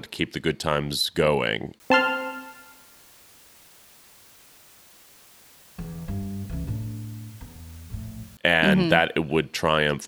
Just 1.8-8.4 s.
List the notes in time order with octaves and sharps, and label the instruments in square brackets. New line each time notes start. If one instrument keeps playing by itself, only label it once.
[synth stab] C4 A5 C6 F6
[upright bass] E2 D3
G2
C#2 E3
A2 D4
E2
A#1 A2